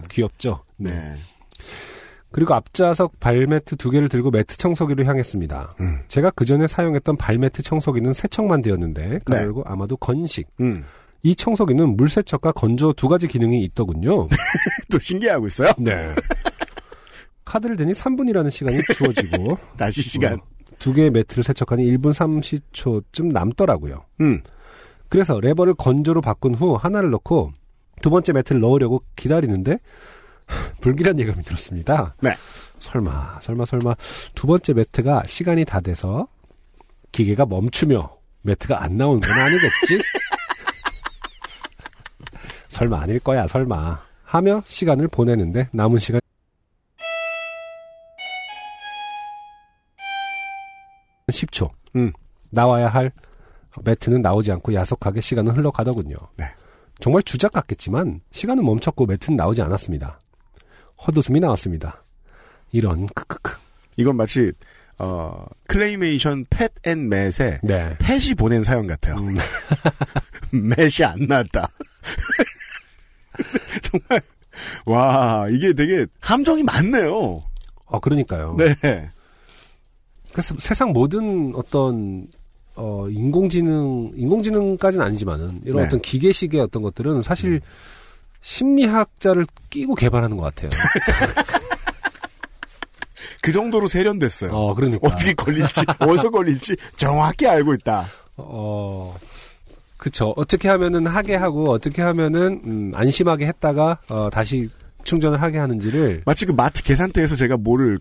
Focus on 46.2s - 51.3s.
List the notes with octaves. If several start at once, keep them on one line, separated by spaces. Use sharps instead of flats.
E5
F#5
G#5
G#5
G5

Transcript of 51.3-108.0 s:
10초. 음. 나와야 할 매트는 나오지 않고 야속하게 시간은 흘러가더군요. 네. 정말 주작 같겠지만 시간은 멈췄고 매트는 나오지 않았습니다. 헛웃음이 나왔습니다. 이런 크크크. 이건 마치 어 클레이메이션 팻앤 맷의 네. 팻이 보낸 사연 같아요. 음. 맷이 안 나왔다. 정말 와 이게 되게 함정이 많네요. 어 그러니까요. 네. 그래서 세상 모든 어떤 어 인공지능 인공지능까지는 아니지만은 이런 네. 어떤 기계식의 어떤 것들은 사실 심리학자를 끼고 개발하는 것 같아요. 그 정도로 세련됐어요. 어 그러니까 어떻게 걸릴지 어디서 걸릴지 정확히 알고 있다. 어 그쵸 어떻게 하면은 하게 하고 어떻게 하면은 음, 안심하게 했다가 어 다시 충전을 하게 하는지를 마치 그 마트 계산대에서 제가 뭐를